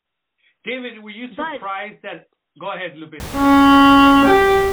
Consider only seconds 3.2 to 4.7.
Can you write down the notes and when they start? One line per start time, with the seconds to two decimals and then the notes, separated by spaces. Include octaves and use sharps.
3.36 C#4
4.25 G4